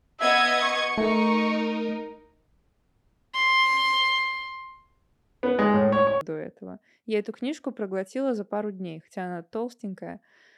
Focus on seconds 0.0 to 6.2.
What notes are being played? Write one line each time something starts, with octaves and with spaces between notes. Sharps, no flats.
B3 D#5 E5 G#6
C#6
A3 D#4 A#4
C6
B3
G#3
A2
C#5
C#5